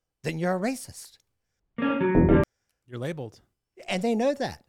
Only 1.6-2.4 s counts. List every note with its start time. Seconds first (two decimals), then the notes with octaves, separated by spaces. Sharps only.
1.78 A#3 C#4
2.01 F#3
2.15 E1
2.29 E1 D3 G3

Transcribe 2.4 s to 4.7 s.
You're labeled. And they know that.